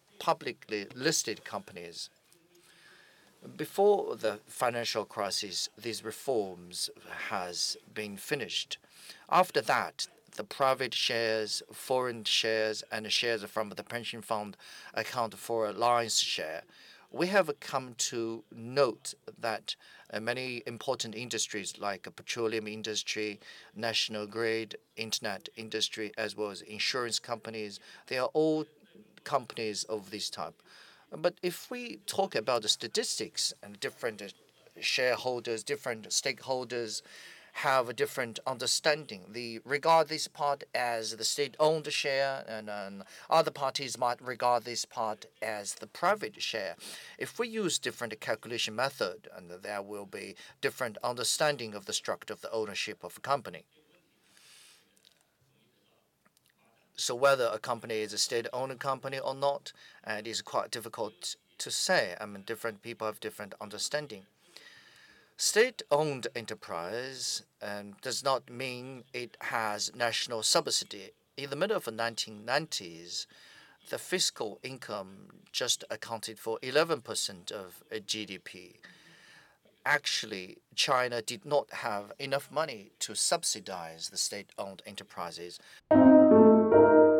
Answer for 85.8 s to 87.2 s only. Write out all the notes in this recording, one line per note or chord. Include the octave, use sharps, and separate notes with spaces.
C4 D#4
A3
D#4 A#4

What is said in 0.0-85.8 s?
publicly listed companies. Before the financial crisis, these reforms has been finished. After that, the private shares, foreign shares, and shares from the pension fund account for a lion's share we have come to note that uh, many important industries like petroleum industry, national grid, internet industry, as well as insurance companies, they are all companies of this type. But if we talk about the statistics and different uh, shareholders, different stakeholders, have a different understanding. They regard this part as the state-owned share, and, and other parties might regard this part as the private share. If we use different calculation method, and there will be different understanding of the structure of the ownership of a company. So whether a company is a state-owned company or not, uh, it is quite difficult to say. I mean, different people have different understanding. State-owned enterprise um, does not mean it has national subsidy. In the middle of the 1990s, the fiscal income just accounted for 11% of GDP. Actually, China did not have enough money to subsidize the state-owned enterprises.